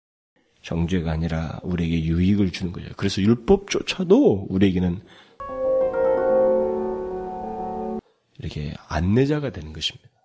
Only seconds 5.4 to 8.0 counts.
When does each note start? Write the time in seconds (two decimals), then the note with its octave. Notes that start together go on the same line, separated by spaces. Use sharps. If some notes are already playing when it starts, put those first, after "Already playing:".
Already playing: C#5
5.49 C3
5.64 D#3
5.81 F#3 C5
5.93 D#3 A#4
6.04 A4
6.14 C3 F#4
6.29 A2
6.46 F#3
6.62 A2
6.77 A2
6.93 F#3
7.11 F#3
7.26 F#3
7.43 A2
7.58 F#3
7.74 A2